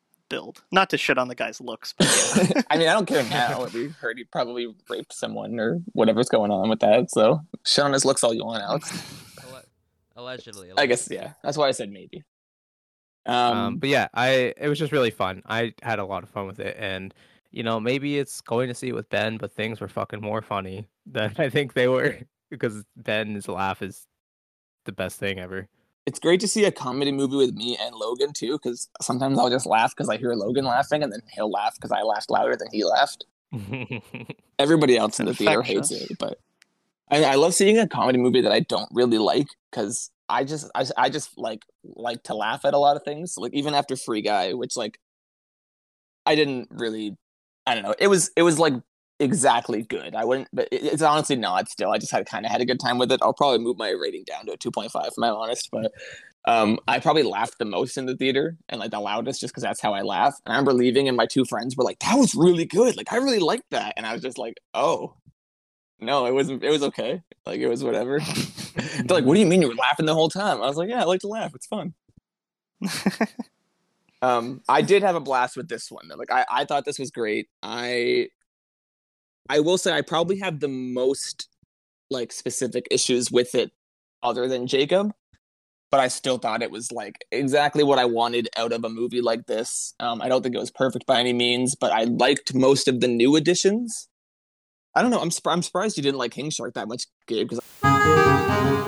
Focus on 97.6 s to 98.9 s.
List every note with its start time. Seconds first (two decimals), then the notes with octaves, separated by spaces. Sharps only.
97.84 C#3 G#4
97.99 G#4
98.05 D#3
98.16 G4
98.26 C#3
98.48 C3 G#3
98.64 C#3 G#3